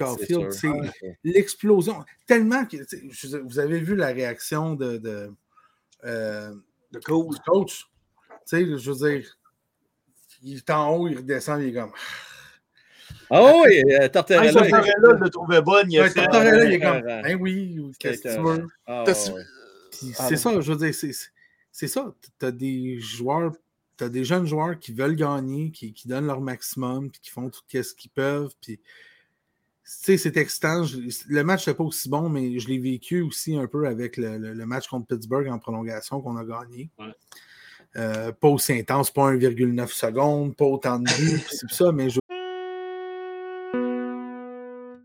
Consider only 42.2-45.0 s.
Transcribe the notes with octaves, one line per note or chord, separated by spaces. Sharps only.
F#4
B3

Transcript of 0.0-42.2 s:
Caulfield. C'est l'explosion. Tellement que, je vous avez vu la réaction de, de, euh, Le coach. coach. Tu sais, je veux dire, il est en haut, il redescend, il est comme. Ah oui, euh, Ah, Tortorella, je le trouvais bonne. Il Ouais, il est euh, comme. euh, Ben oui, qu'est-ce que tu veux? Ah, Ah, c'est ça, je veux dire, c'est- c'est ça. Tu as des joueurs, tu des jeunes joueurs qui veulent gagner, qui, qui donnent leur maximum, puis qui font tout ce qu'ils peuvent. Puis, c'est excitant. Le match n'était pas aussi bon, mais je l'ai vécu aussi un peu avec le, le- le match contre Pittsburgh en prolongation qu'on a gagné. Ouais. Euh, pas aussi intense, pas 1,9 secondes, pas autant de buts, c'est ça, mais je